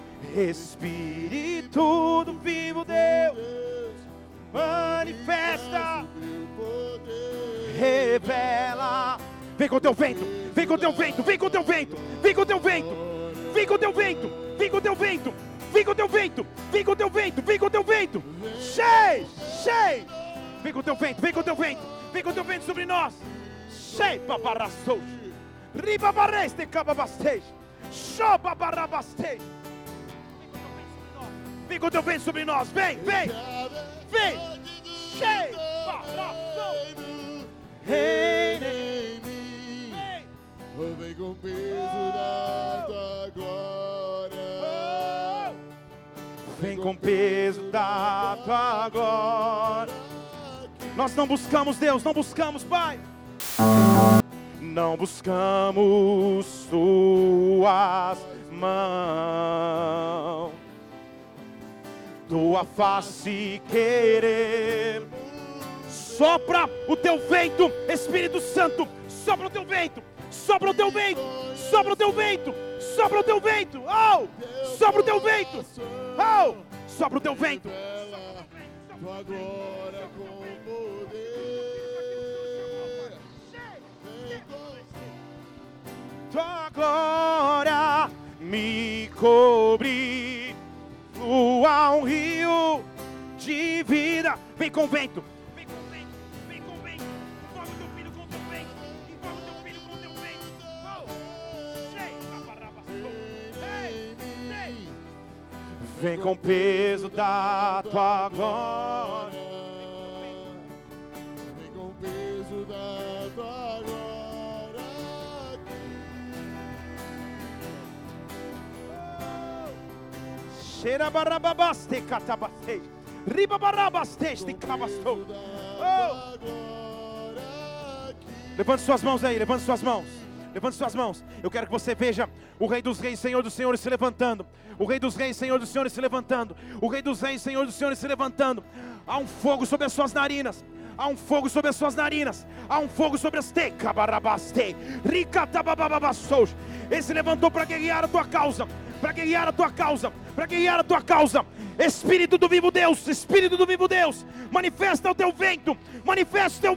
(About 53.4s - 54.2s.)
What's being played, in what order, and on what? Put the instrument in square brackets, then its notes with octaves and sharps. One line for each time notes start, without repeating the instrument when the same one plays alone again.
[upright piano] A2
G3
A2